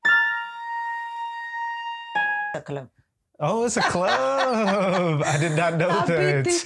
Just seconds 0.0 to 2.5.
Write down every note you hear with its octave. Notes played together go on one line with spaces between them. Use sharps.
A#5 F6 A6
G#5